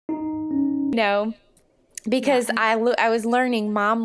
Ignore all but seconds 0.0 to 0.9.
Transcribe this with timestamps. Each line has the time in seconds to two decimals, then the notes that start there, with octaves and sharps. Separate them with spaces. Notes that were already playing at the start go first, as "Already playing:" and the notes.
0.09 D#4
0.51 C#4